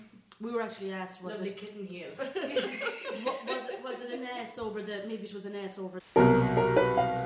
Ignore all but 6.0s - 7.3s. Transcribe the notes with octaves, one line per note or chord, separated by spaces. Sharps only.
C2 B2 F#3 A#4
A#4
B4
F5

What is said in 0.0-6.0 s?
We were actually asked, was Lovely it kitten heel. Wa- was it was it an S over the maybe it was an S over